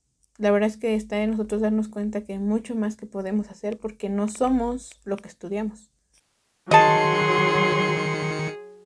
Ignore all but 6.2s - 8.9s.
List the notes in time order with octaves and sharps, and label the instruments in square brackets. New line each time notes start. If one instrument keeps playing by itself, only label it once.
[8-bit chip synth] D#3 C#7 [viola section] F#3 C6 [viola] G#4 [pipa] D#5 A5